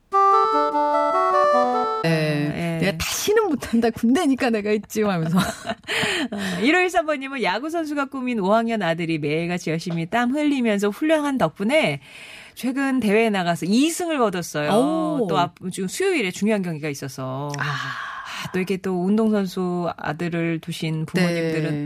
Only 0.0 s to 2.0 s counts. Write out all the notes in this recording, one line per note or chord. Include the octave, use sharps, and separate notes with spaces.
G4
A4
D4
D4
E5
F#4
D5
B3
A4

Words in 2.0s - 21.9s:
네. 예. 내가 다시는 못한다. 군대니까 내가 있지. 하면서. 1513번님은 야구 선수가 꾸민 5학년 아들이 매일같이 열심히 땀 흘리면서 훈련한 덕분에 최근 대회에 나가서 2승을 거뒀어요. 오. 또 앞, 지금 수요일에 중요한 경기가 있어서. 아. 아, 또 이렇게 또 운동선수 아들을 두신 부모님들은 네.